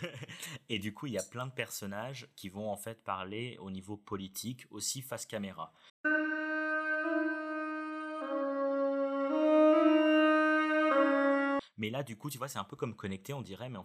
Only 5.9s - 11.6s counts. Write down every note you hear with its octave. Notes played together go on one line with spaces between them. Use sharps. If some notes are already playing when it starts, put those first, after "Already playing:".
D#4
E4
D#4
C#4
D#4
E4
D#4
C#4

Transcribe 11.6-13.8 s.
Mais là, du coup, tu vois, c'est un peu comme connecté, on dirait, mais en